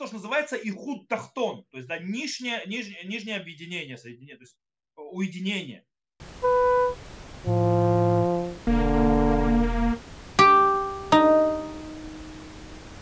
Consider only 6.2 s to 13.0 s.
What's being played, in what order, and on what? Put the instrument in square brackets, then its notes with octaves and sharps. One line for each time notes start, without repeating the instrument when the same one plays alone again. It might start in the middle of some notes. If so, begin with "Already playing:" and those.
[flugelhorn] B4
[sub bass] A2 [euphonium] F3
[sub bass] E1 [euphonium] D3 [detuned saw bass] A#3
[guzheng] G4
D#4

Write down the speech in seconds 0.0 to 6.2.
то, что называется Ихуд Тахтон, то есть да, нижнее, нижнее, нижнее объединение, соединение, то есть уединение.